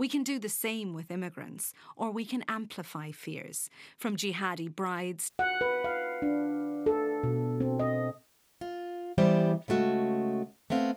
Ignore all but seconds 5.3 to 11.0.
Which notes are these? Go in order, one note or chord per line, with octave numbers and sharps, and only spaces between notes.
F#5
B4
F5
D4
A4
B2
C4
D#5
F4
E3 G3 B3 G4 C5 D5
C#3 G#3 A3 F#4
A3 B3 C4 F5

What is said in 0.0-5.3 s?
We can do the same with immigrants, or we can amplify fears, from jihadi brides